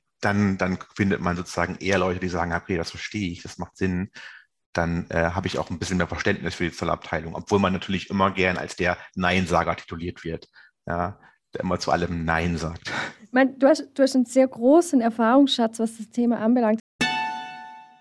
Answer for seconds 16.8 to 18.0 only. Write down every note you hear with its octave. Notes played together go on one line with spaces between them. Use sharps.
F#5 A5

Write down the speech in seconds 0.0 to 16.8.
dann, dann findet man sozusagen eher Leute, die sagen, okay, das verstehe ich, das macht Sinn. Dann äh, habe ich auch ein bisschen mehr Verständnis für die Zollabteilung, obwohl man natürlich immer gern als der Neinsager tituliert wird. Ja, der immer zu allem Nein sagt. Ich meine, du, hast, du hast einen sehr großen Erfahrungsschatz, was das Thema anbelangt.